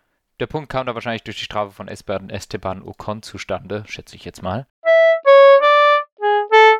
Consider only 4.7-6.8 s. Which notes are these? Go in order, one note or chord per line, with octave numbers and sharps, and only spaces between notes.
E5
C#5
D5
G#4
A4